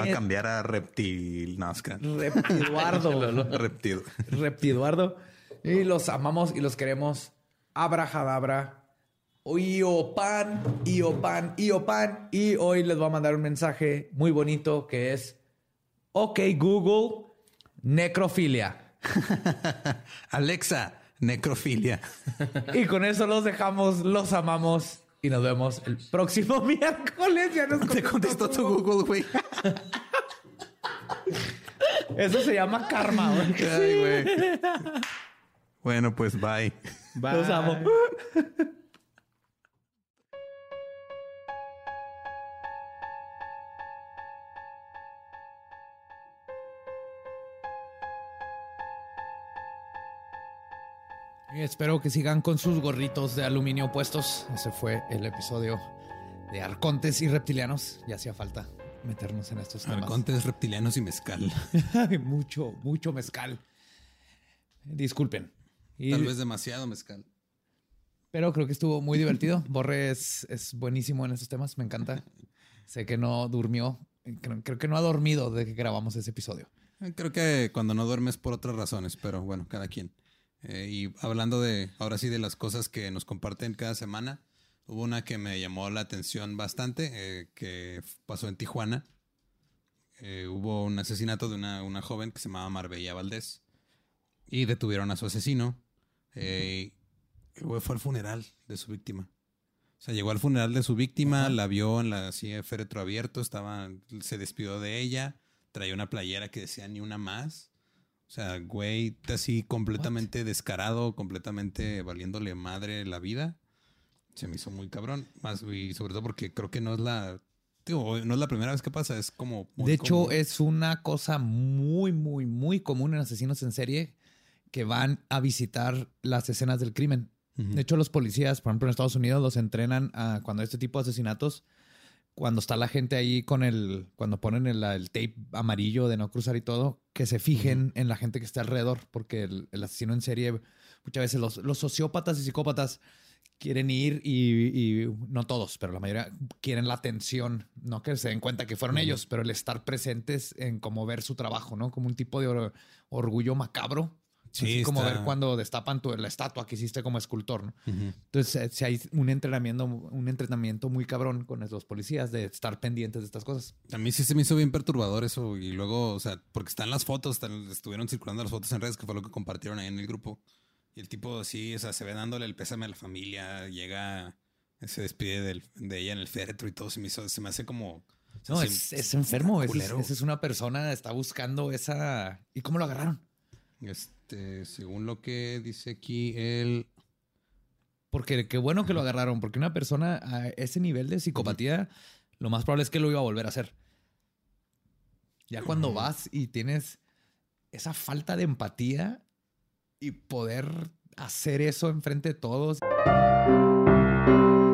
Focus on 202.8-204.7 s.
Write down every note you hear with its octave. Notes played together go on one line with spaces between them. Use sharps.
C5
D5
D#5
C2 D5 F5
C3 G3 C4
C2
C3 G3 C4